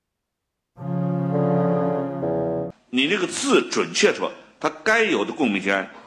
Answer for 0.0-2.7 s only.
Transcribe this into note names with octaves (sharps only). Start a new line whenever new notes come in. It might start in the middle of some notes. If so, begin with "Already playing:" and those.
C#3 F3
D3
E2